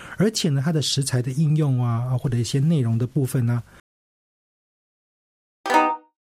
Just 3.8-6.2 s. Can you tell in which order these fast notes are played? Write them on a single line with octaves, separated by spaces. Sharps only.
G4 B3 D#4